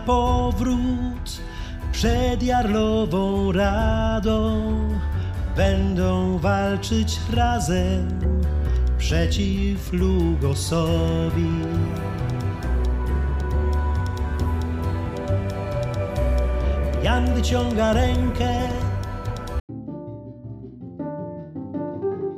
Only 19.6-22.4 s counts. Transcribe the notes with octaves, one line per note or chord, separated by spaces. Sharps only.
D2 C4
D3 F3 D4
C2
B2
C2
B2
F2 C4
D#3 D4
F2
D#3
G2 C4
D3 F3 D4
G2
G4
D3 F3 G#4
G4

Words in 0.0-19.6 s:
powrót przed Jarlową Radą będą walczyć razem przeciw Lugosowi. Jan wyciąga rękę,